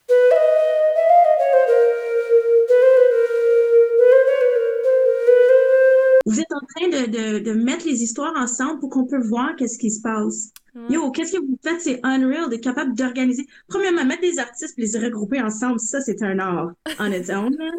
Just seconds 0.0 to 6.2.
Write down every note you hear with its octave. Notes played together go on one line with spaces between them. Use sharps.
B4
E5
D#5
E5
F5
D#5
C#5
C5
A#4
B4
C5
B4
A#4
B4
C5
C#5
B4
A#4
C5
A#4
B4
C5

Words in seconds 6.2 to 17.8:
Vous êtes en train de, de, de mettre les histoires ensemble pour qu'on peut voir qu'est-ce qui se passe. Ouais. Yo, qu'est-ce que vous faites? C'est unreal d'être capable d'organiser. Premièrement, mettre des artistes et les regrouper ensemble, ça, c'est un art en its own.